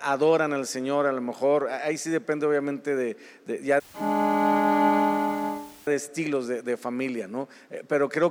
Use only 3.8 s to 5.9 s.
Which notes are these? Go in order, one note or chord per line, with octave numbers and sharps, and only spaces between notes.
G#3 D4